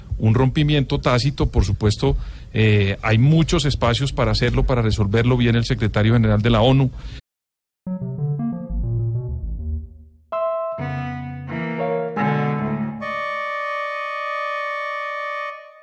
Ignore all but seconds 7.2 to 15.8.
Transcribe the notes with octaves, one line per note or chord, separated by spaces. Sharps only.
F#3
C3
D3
A#3
F3
G#1
A#2
A#2
B2
D2
A1
D#2
E5 C6 E6
F2 C#3 B3
E3 A#3
A#4 C#5 F5
B2 D3 G#3 G#5 E6
D2 A2
D5 D#5 C#6